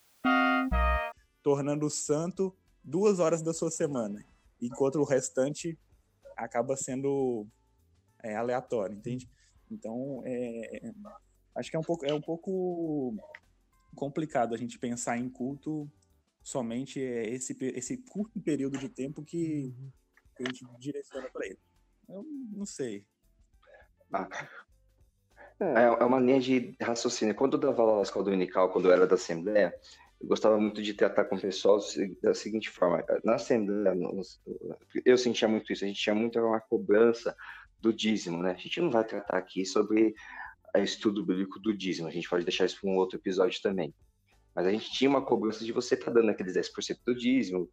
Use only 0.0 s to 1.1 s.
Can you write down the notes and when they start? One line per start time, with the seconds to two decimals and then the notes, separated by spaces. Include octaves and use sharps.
0.25 C4 F#4 D#5 F5
0.71 B1 A#3 D#5